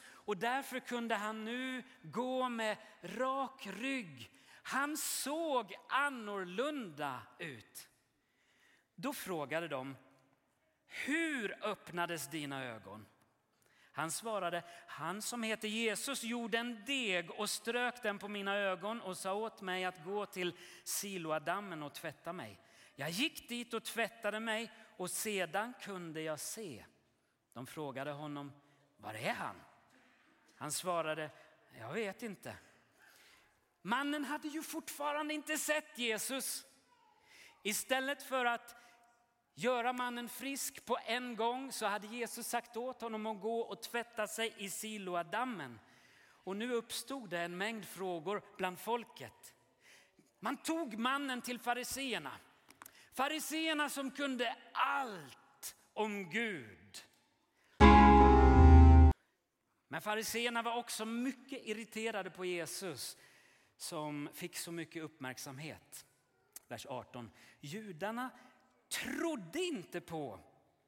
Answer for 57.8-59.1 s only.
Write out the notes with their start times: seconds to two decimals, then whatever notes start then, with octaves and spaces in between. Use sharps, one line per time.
57.81 C2 G#3 C#4 E4 F4
58.19 C3
58.55 D#2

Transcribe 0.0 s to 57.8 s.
och därför kunde han nu gå med rak rygg. Han såg annorlunda ut. Då frågade de, hur öppnades dina ögon? Han svarade, han som heter Jesus gjorde en deg och strök den på mina ögon och sa åt mig att gå till Siloadammen och tvätta mig. Jag gick dit och tvättade mig och sedan kunde jag se. De frågade honom, var är han? Han svarade, jag vet inte. Mannen hade ju fortfarande inte sett Jesus. Istället för att göra mannen frisk på en gång så hade Jesus sagt åt honom att gå och tvätta sig i Siloadammen. Och nu uppstod det en mängd frågor bland folket. Man tog mannen till fariseerna. Fariseerna som kunde allt om Gud.